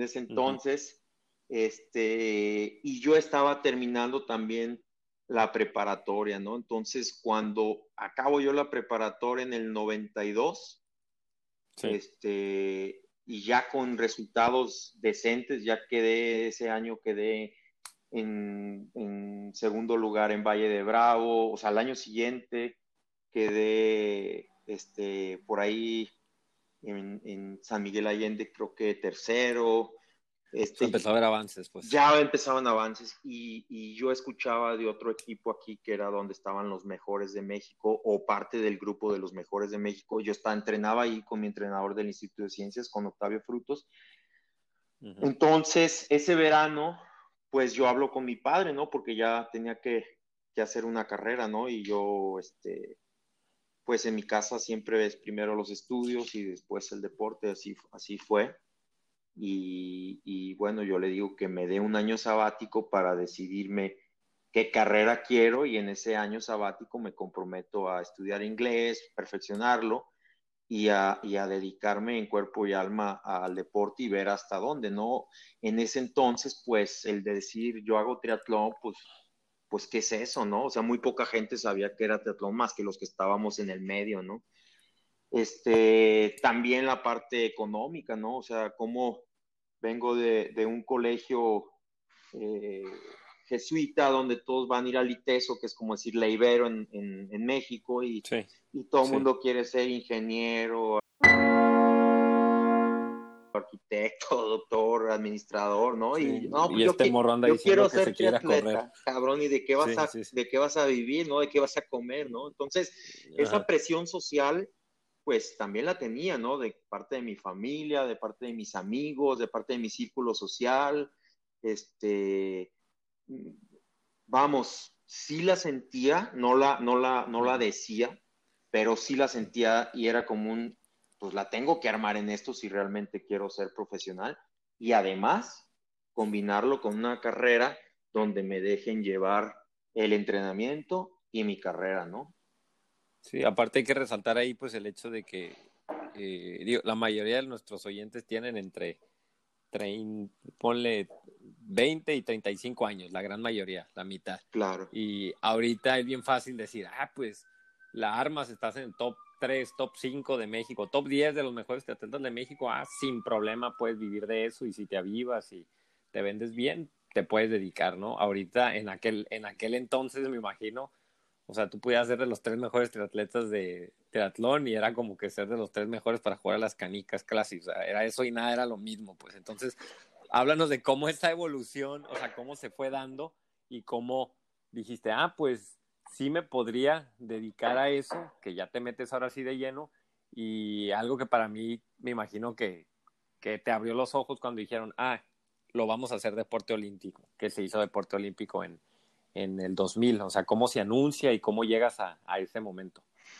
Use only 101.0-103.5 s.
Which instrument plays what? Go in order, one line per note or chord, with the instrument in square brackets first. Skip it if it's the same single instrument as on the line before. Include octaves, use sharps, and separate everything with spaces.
[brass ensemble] A#3 C#4 F4 [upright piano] B6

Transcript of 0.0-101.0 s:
ese entonces, este, y yo estaba terminando también la preparatoria, ¿no? Entonces, cuando acabo yo la preparatoria en el 92, este, y ya con resultados decentes, ya quedé, ese año quedé en, en, segundo lugar en Valle de Bravo, o sea, al año siguiente quedé, este, por ahí en, San Miguel Allende creo que tercero. Este, empezó a haber avances, pues. Ya empezaban avances y, y, yo escuchaba de otro equipo aquí que era donde estaban los mejores de México o parte del grupo de los mejores de México. Yo estaba, entrenaba ahí con mi entrenador del Instituto de Ciencias, con Octavio Frutos. Entonces, ese verano, pues yo hablo con mi padre, ¿no? Porque ya tenía que, que hacer una carrera, ¿no? Y yo, este, pues en mi casa siempre ves primero los estudios y después el deporte, así, así fue. Y, bueno, yo le digo que me dé un año sabático para decidirme qué carrera quiero y en ese año sabático me comprometo a estudiar inglés, perfeccionarlo y a, y a dedicarme en cuerpo y alma al deporte y ver hasta dónde, ¿no? En ese entonces, pues el de decir yo hago triatlón, pues pues, ¿qué es eso, no? O sea, muy poca gente sabía que era teatrón más que los que estábamos en el medio, ¿no? Este, también la parte económica, ¿no? O sea, cómo vengo de, de un colegio eh, jesuita, donde todos van a ir al ITESO, que es como decir la Ibero en, en, México, y, y todo el mundo quiere ser ingeniero,